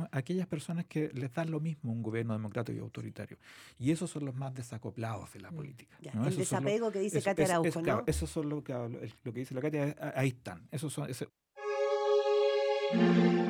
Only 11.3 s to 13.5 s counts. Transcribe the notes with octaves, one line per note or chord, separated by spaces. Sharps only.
G#4 C#5 G#5
F3 A3 A#3 F4 G5 A6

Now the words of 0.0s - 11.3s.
aquellas personas que les dan lo mismo un gobierno democrático y autoritario. Y esos son los más desacoplados de la mm, política. El desapego que dice Katia Araujo, ¿no? esos son lo que, lo que dice la Katia, ahí están. Esos son ese,